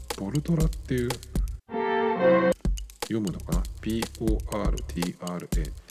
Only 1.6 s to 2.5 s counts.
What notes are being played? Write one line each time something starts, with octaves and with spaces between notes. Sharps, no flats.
A#3 G4 A4
C3 F#3 E4 F#4 C5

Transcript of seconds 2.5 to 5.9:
読むのかな？PORTRA って